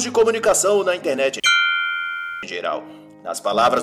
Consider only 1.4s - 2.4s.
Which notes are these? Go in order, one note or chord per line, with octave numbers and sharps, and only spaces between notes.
F6 F#6 C7 D7 G7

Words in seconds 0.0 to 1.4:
de comunicação na internet